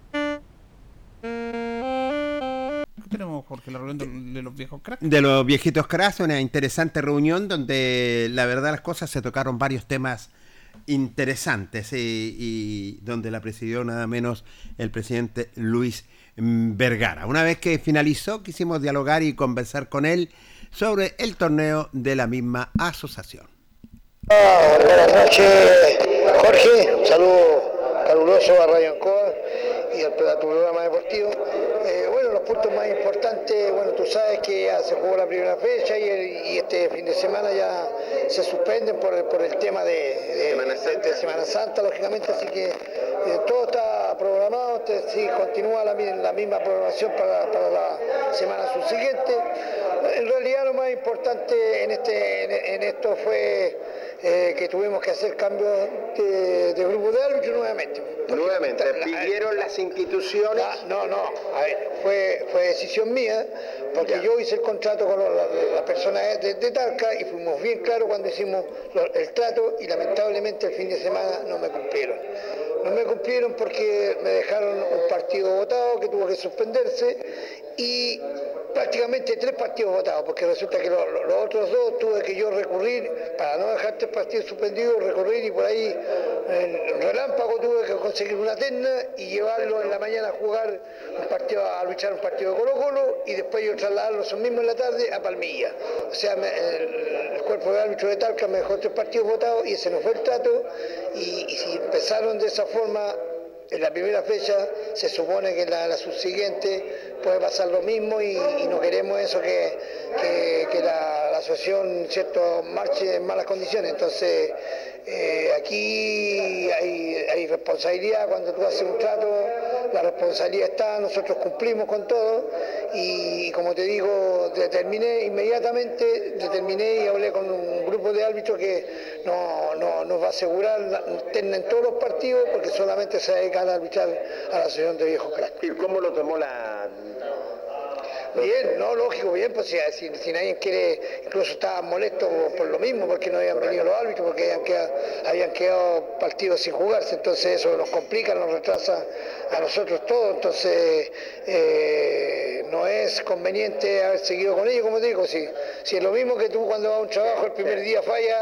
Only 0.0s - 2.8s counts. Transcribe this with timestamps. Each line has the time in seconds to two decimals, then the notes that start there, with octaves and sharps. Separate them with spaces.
0.14 D4
1.23 A#3
1.53 A#3
1.82 C4
2.10 D4
2.40 C4
2.69 D4